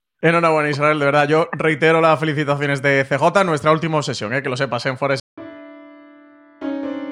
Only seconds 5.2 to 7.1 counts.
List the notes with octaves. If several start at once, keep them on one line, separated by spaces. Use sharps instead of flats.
D4 E4
C#4 D#4
C4 D4